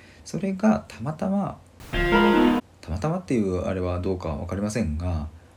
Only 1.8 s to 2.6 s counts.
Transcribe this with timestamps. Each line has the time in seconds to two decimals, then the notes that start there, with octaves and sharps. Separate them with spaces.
1.94 D1 F3 G#6
2.12 G#3 A#4 B5
2.33 B3 D#4 F#6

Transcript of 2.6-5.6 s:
たまたまっていうあれはどうか分かりませんが